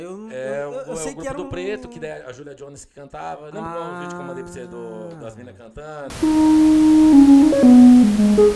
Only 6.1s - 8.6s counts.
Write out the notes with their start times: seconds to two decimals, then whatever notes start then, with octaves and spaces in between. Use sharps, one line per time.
6.22 D#4
7.13 C#4
7.27 C#4
7.43 D#4
7.52 C#5
7.63 B3
8.03 G#3
8.18 G#3
8.38 G#4